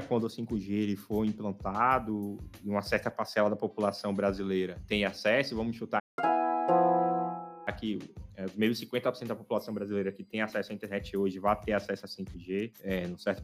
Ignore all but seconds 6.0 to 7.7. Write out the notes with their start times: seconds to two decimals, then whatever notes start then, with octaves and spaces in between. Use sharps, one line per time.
6.18 F5
6.23 B3 E4 G#5
6.68 F3 B3 E4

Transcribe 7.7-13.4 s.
aqui, é, meio 50% da população brasileira brasileira que tem acesso à internet hoje vai ter acesso a 5G é, num certo